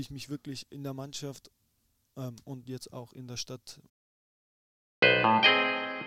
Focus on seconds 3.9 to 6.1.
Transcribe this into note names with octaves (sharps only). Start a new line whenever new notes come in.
B1 B4 C5
A2
C4 G#4 D#5 G5